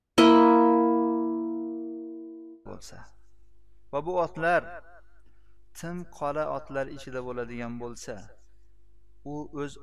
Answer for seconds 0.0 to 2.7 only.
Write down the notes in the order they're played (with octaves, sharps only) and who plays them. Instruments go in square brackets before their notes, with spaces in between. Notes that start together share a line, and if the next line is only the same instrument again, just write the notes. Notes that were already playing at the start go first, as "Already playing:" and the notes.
[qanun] A#3 E4 D#5 B5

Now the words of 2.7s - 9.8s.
bo'lsa va bu otlar tim qora otlar ichida bo'ladigan bo'lsa u o'z